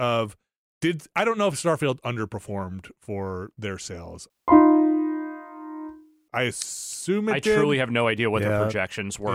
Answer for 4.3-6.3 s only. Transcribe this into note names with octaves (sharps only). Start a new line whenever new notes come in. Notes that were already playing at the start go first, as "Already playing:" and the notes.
D#4 F4 B5 C6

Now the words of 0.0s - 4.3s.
Of did I don't know if Starfield underperformed for their sales.